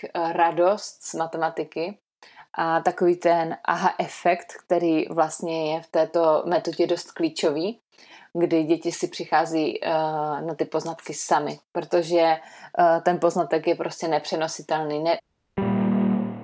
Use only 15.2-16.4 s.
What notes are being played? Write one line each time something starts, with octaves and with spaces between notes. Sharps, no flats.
A#2 G3